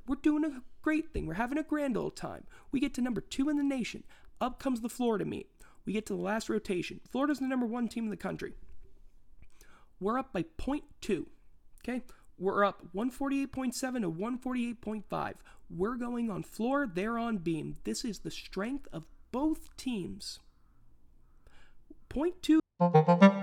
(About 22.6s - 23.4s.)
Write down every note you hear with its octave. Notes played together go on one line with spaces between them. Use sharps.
F3
D#3
F3
G3